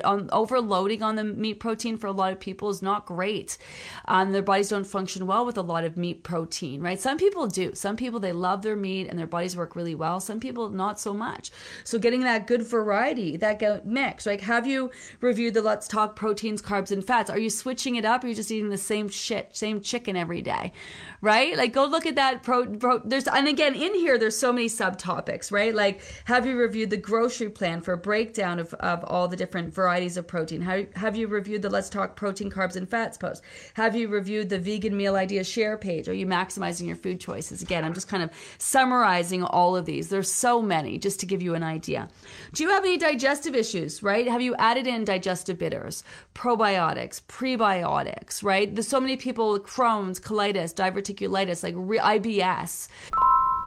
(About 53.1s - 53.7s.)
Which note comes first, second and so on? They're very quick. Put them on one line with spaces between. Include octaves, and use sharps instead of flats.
E6 C6 B5